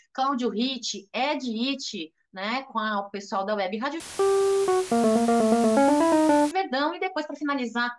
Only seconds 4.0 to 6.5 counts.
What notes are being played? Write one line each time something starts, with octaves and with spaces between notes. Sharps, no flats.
G4
F#4
A#3
A3
A#3
A#3
A3
A#3
A3
C#4
D4
E4
D#4
D4